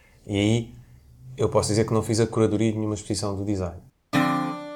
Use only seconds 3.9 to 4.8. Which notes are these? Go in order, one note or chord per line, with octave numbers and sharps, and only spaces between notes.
D3 F3 C4 D4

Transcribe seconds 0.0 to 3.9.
e aí eu posso dizer que não fiz a curadoria de nenhuma exposição do design.